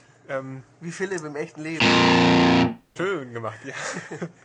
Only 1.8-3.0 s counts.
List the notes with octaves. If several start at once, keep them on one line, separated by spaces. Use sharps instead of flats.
F2 A#2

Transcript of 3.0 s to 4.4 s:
schön gemacht, ja.